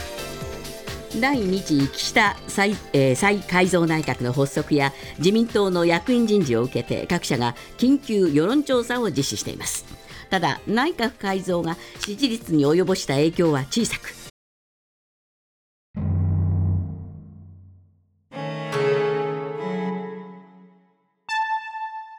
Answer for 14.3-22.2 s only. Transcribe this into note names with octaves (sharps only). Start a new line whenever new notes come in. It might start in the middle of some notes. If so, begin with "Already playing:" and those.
F#2 D#3 G#3
D#3 A3 C#4
C#3 A4
F#3 E4 G#4
A5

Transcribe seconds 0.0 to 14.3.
第2次岸田再,、えー、再改造内閣の発足や自民党の役員人事を受けて各社が緊急世論調査を実施しています。ただ内閣改造が支持率に及ぼした影響は小さく